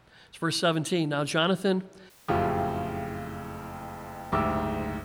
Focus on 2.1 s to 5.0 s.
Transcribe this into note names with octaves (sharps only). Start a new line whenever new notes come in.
F#1 F2 A2 C#3 F4 G4
F#1 D2 G#2 G4 D6 E6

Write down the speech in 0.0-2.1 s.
It's verse 17. Now Jonathan